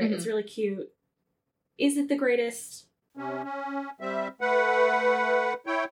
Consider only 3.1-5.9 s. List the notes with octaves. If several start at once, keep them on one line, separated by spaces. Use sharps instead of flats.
C3 C#4
C#4
G3 C4 E5
A3 B4 F#5
E4 C#5 G5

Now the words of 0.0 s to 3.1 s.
Mm-hmm. It's really cute. Is it the greatest?